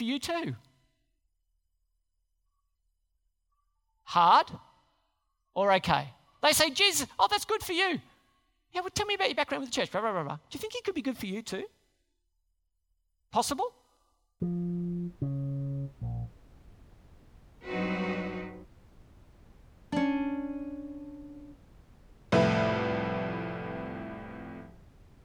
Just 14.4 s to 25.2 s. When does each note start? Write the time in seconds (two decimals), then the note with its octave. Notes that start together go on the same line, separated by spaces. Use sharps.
14.42 F3
15.22 C#3
16.01 A#1
17.66 G2 F#3 C4 D#4 F#4 B4
19.92 C#4 D4
22.32 C2 F2 A2 B4 E5